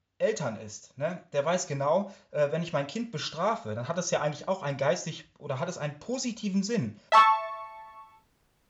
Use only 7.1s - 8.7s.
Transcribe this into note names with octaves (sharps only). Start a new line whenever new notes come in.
E5 A5 C#6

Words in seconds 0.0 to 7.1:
Eltern ist, ne, der weiß genau, äh, wenn ich mein Kind bestrafe, dann hat es ja eigentlich auch einen geistig oder hat es einen positiven Sinn.